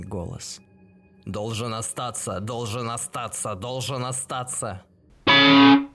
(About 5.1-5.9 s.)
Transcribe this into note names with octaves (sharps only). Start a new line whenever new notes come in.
C#4 B5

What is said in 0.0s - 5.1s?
голос. «Должен остаться! Должен остаться! Должен остаться!»